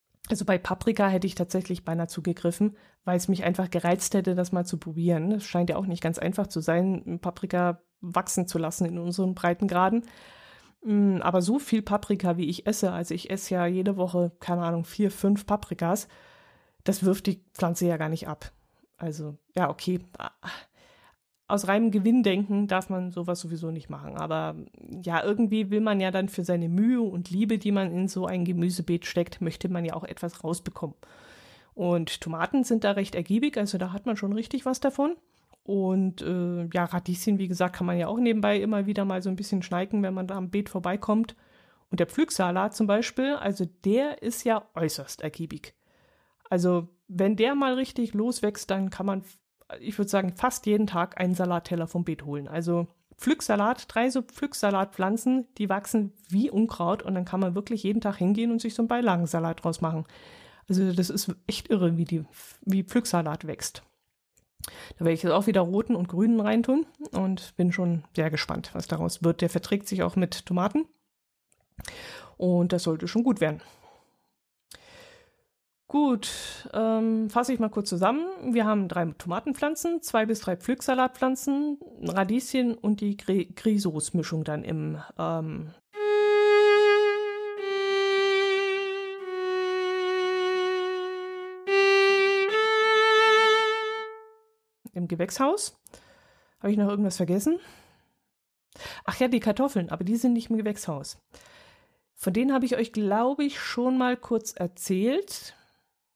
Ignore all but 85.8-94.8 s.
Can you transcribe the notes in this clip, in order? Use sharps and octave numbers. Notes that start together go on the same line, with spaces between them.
G#4
G4
F#4
G4
A4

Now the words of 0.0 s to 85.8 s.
Also bei Paprika hätte ich tatsächlich beinahe zugegriffen, weil es mich einfach gereizt hätte, das mal zu probieren. Es scheint ja auch nicht ganz einfach zu sein, Paprika wachsen zu lassen in unseren Breitengraden. Mm, aber so viel Paprika, wie ich esse, also ich esse ja jede Woche, keine Ahnung, vier, fünf Paprikas, das wirft die Pflanze ja gar nicht ab. Also, ja, okay. Aus reinem Gewinndenken darf man sowas sowieso nicht machen. Aber ja, irgendwie will man ja dann für seine Mühe und Liebe, die man in so ein Gemüsebeet steckt, möchte man ja auch etwas rausbekommen. Und Tomaten sind da recht ergiebig, also da hat man schon richtig was davon. Und äh, ja, Radieschen, wie gesagt, kann man ja auch nebenbei immer wieder mal so ein bisschen schneiden, wenn man da am Beet vorbeikommt. Und der Pflücksalat zum Beispiel, also der ist ja äußerst ergiebig. Also wenn der mal richtig loswächst, dann kann man, ich würde sagen, fast jeden Tag einen Salatteller vom Beet holen. Also Pflücksalat, drei so Pflücksalatpflanzen, die wachsen wie Unkraut und dann kann man wirklich jeden Tag hingehen und sich so einen Beilagensalat draus machen. Also das ist echt irre, wie die, wie Pflücksalat wächst. Da werde ich jetzt auch wieder roten und grünen reintun und bin schon sehr gespannt, was daraus wird. Der verträgt sich auch mit Tomaten und das sollte schon gut werden. Gut, ähm, fasse ich mal kurz zusammen. Wir haben drei Tomatenpflanzen, zwei bis drei Pflücksalatpflanzen, Radieschen und die Grisos-Mischung dann im, ähm,